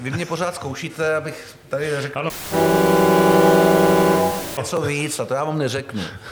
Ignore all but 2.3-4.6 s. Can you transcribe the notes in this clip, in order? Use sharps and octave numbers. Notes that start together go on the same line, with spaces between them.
F#2 E3 G3